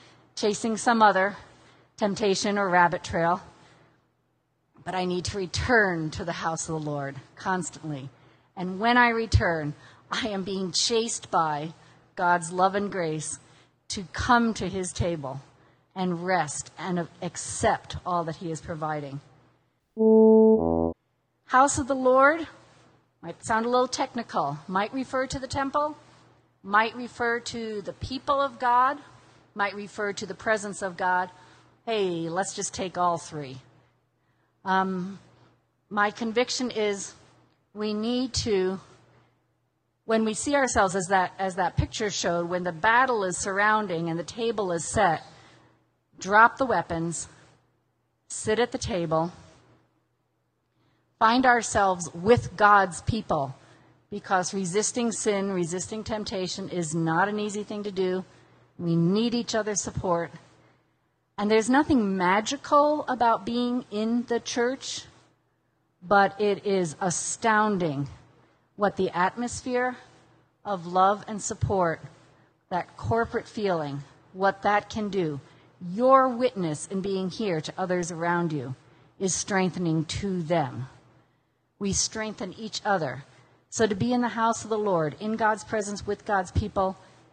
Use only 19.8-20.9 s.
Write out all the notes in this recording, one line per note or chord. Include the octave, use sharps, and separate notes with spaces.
A3
E2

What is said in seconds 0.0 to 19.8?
chasing some other temptation or rabbit trail. But I need to return to the house of the Lord constantly. And when I return, I am being chased by God's love and grace to come to his table and rest and accept all that he is providing.